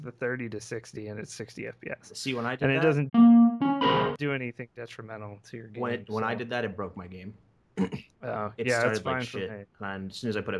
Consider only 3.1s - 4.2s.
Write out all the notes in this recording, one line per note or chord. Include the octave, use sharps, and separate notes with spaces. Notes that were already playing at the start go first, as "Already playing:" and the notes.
A#3
C#4
D2 B2 G#4 A#4 C5 B5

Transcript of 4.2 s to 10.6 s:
do anything detrimental to your game. when it, when I did that, it broke my game. Oh, It yeah, started it's fine like shit, and as soon as I put it